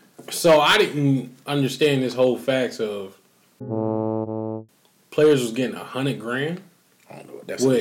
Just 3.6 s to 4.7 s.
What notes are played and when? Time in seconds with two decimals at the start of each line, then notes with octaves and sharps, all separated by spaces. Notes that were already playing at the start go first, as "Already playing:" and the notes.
Already playing: B2 G#3 C4
3.69 A2
4.26 A2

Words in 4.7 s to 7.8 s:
players was getting a hundred grand. I don't know. That's Wait.